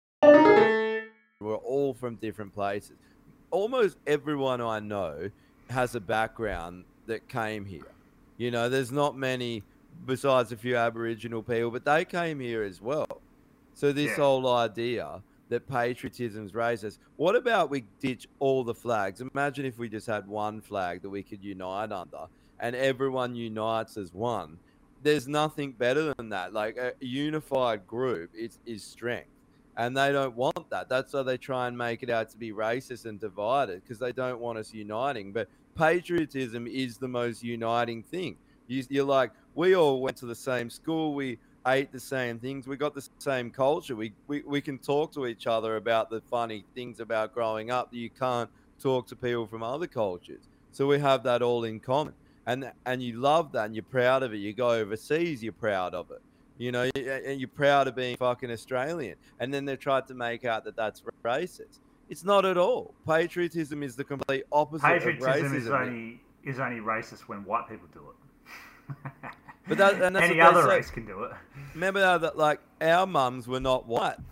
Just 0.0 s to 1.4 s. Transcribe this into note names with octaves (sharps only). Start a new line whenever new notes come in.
D4
D#4
G#4
A3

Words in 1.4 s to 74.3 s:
We're all from different places. Almost everyone I know has a background that came here. You know, there's not many besides a few Aboriginal people, but they came here as well. So this Yeah. whole idea that patriotism's racist. What about we ditch all the flags? Imagine if we just had one flag that we could unite under, and everyone unites as one. There's nothing better than that. Like a unified group is is strength, and they don't want that. That's why they try and make it out to be racist and divided because they don't want us uniting. But patriotism is the most uniting thing. You, you're like, we all went to the same school. We ate the same things. We got the same culture. We, we, we can talk to each other about the funny things about growing up that you can't talk to people from other cultures. So we have that all in common. And, and you love that and you're proud of it. You go overseas, you're proud of it. You know, and you're proud of being fucking Australian. And then they tried to make out that that's racist. It's not at all. Patriotism is the complete opposite Patriotism of racism. is only is only racist when white people do it. But that, and that's Any other race can do it. Remember how that like our mums were not white